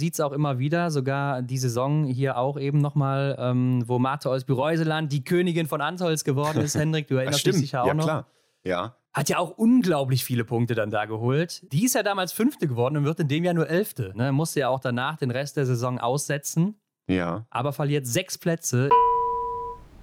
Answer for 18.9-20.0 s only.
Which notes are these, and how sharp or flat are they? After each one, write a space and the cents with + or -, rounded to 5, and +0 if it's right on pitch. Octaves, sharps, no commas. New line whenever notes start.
A#4 +0 B5 +0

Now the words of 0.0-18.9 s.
sieht es auch immer wieder, sogar die Saison hier auch eben nochmal, ähm, wo Marte aus Büreuseland die Königin von Antolz geworden ist, Hendrik. Du erinnerst dich sicher auch ja, noch. Klar. Ja. Hat ja auch unglaublich viele Punkte dann da geholt. Die ist ja damals Fünfte geworden und wird in dem Jahr nur Elfte. Ne? Musste ja auch danach den Rest der Saison aussetzen. Ja. Aber verliert sechs Plätze